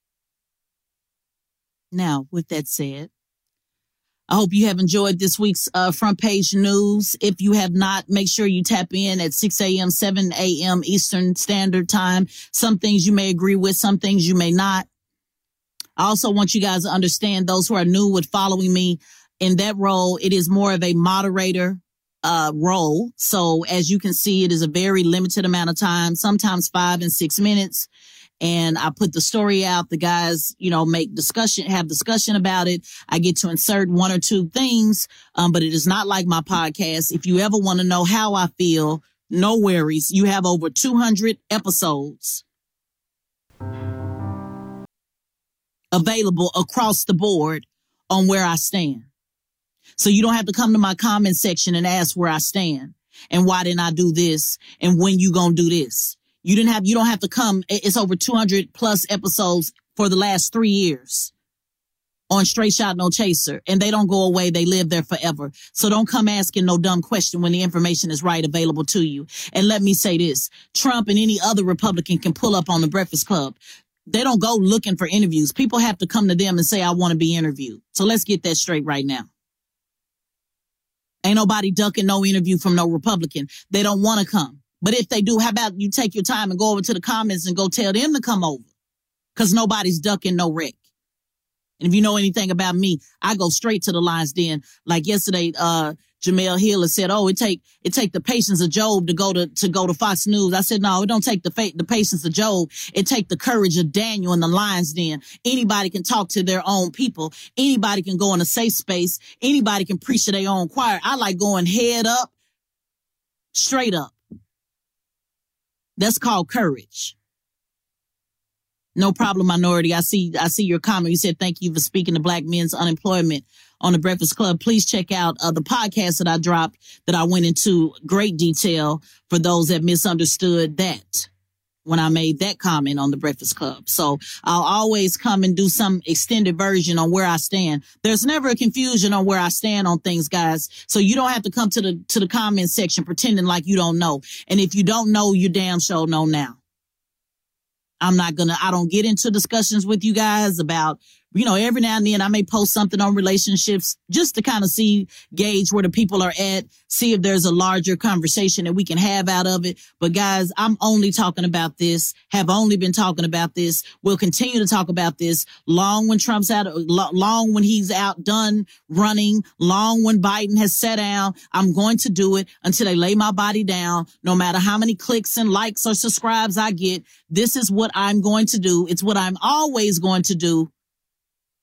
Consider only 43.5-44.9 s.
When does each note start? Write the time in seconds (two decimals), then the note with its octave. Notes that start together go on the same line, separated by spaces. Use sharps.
43.60 G2 C3
43.70 A2
43.80 G2 C3
43.99 G2 D#3
44.19 G2 G3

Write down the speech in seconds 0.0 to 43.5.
Now, with that said, I hope you have enjoyed this week's uh, front page news. If you have not, make sure you tap in at 6 a.m., 7 a.m. Eastern Standard Time. Some things you may agree with, some things you may not. I also want you guys to understand those who are new with following me in that role. It is more of a moderator uh, role. So as you can see, it is a very limited amount of time, sometimes five and six minutes. And I put the story out. The guys, you know, make discussion, have discussion about it. I get to insert one or two things. Um, but it is not like my podcast. If you ever want to know how I feel, no worries. You have over 200 episodes